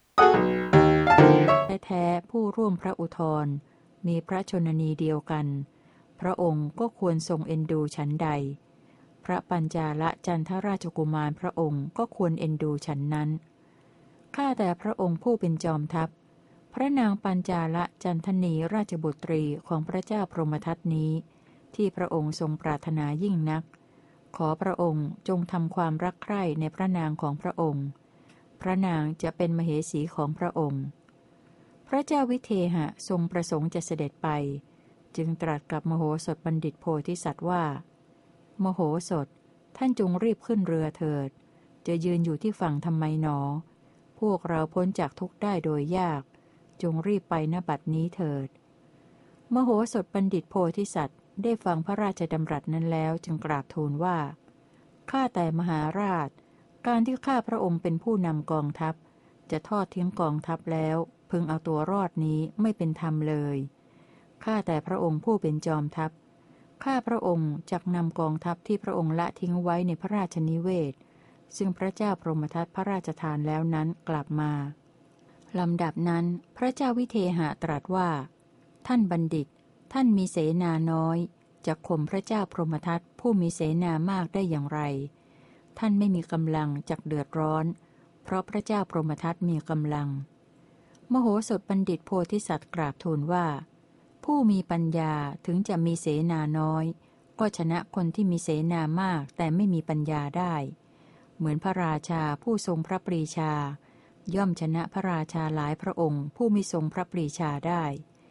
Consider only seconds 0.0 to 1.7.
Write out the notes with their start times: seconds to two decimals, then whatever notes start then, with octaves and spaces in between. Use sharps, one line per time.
0.18 F#4 G#4 A4 F#5 D#6
0.34 B1
0.73 D#2
1.07 F5 A5
1.18 D3 D#3 F3 A#4
1.48 C#5 E5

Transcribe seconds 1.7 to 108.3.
แท้ๆผู้ร่วมพระอุทธรมีพระชนนีเดียวกันพระองค์ก็ควรทรงเอ็นดูฉันใดพระปัญจาละจันทราชกุมารพระองค์ก็ควรเอ็นดูฉันนั้นข้าแต่พระองค์ผู้เป็นจอมทัพพระนางปัญจาละจันทนีราชบุตรีของพระเจ้าพรหมทัตนี้ที่พระองค์ทรงปรารถนายิ่งนักขอพระองค์จงทำความรักใคร่ในพระนางของพระองค์พระนางจะเป็นมเหสีของพระองค์พระเจ้าวิเทหะทรงประสงค์จะเสด็จไปจึงตรัสกับมโหสถบัณฑิตโพธิสัตว์ว่ามโหสถท่านจงรีบขึ้นเรือเถิดจะยืนอยู่ที่ฝั่งทำไมหนอพวกเราพ้นจากทุกข์ได้โดยยากจงรีบไปณบัดนี้เถิดมโหสถบัณฑิตโพธิสัตว์ได้ฟังพระราชดำรัสนั้นแล้วจึงกราบทูลว่าข้าแต่มหาราชการที่ข้าพระองค์เป็นผู้นำกองทัพจะทอดทิ้งกองทัพแล้วพึงเอาตัวรอดนี้ไม่เป็นธรรมเลยข้าแต่พระองค์ผู้เป็นจอมทัพข้าพระองค์จักนำกองทัพที่พระองค์ละทิ้งไว้ในพระราชนิเวศซึ่งพระเจ้าพรหมทัตพระราชทานแล้วนั้นกลับมาลำดับนั้นพระเจ้าวิเทหะตรัสว่าท่านบัณฑิตท่านมีเสนาน้อยจะข่มพระเจ้าพรหมทัตผู้มีเสนามากได้อย่างไรท่านไม่มีกำลังจักเดือดร้อนเพราะพระเจ้าพรหมทัตมีกำลังมโหสถบัณฑิตโพธิสัตว์กราบทูลว่าผู้มีปัญญาถึงจะมีเสนาน้อยก็ชนะคนที่มีเสนามากแต่ไม่มีปัญญาได้เหมือนพระราชาผู้ทรงพระปรีชาย่อมชนะพระราชาหลายพระองค์ ผู้มีทรงพระปรีชาได้